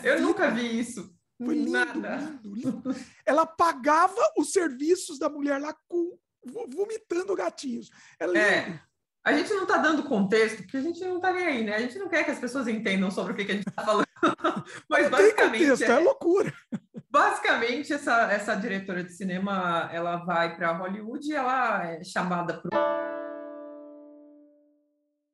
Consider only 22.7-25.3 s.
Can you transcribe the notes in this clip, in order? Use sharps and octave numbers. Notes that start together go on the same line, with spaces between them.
D4 E4 A4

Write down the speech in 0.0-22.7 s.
vida. Eu nunca vi isso. Foi lindo, Nada. lindo, lindo. Ela pagava os serviços da mulher lá com vomitando gatinhos. É. É. A gente não está dando contexto, porque a gente não está nem aí, né? A gente não quer que as pessoas entendam sobre o que, que a gente está falando. Mas basicamente. Contexto, é, é loucura. Basicamente, essa, essa diretora de cinema ela vai para Hollywood e ela é chamada por